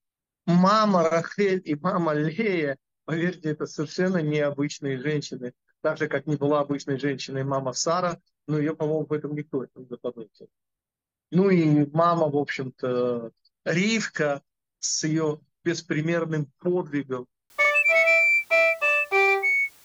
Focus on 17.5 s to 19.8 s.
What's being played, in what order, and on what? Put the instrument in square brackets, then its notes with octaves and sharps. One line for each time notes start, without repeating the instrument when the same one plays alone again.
[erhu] D5 [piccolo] C#7
[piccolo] E7
D7
[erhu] E5
[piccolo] C#7
D7
[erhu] E5 [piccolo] D7
[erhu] D5 [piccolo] E7
[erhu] G4 [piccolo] D7
[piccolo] C#7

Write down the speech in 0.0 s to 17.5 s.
Мама Рахель и мама Лея, поверьте, это совершенно необычные женщины. Так же, как не была обычной женщиной мама Сара, но ее, по-моему, в этом никто не заподозрил. Ну и мама, в общем-то, Ривка с ее беспримерным подвигом,